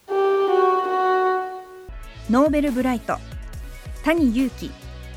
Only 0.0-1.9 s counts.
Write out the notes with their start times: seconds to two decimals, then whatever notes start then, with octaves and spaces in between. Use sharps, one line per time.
0.10 G4
0.50 F#4
0.88 F#4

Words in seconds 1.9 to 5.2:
ノーベルブライト谷祐希